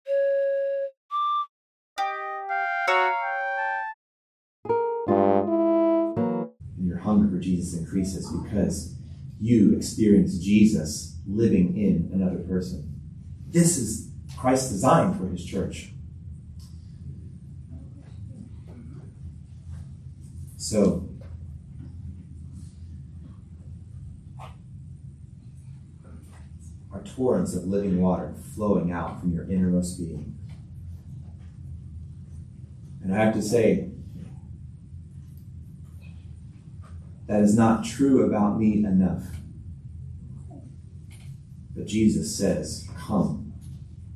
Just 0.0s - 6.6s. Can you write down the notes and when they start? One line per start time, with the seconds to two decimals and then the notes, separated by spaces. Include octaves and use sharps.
0.07 C#5
1.11 D6
1.98 G4 D#5
2.50 F5 G5
2.88 F#4 C#5 A#5 E6
3.23 G5
3.58 A5
4.65 G#4 A#4
5.08 G2 G#3 F4
5.48 E4
6.16 E3 F#3 A#3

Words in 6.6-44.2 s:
and your hunger for Jesus increases because you experience Jesus living in another person. This is Christ's design for His church. So, are torrents of living water flowing out from your innermost being. And I have to say, that is not true about me enough. But Jesus says, Come.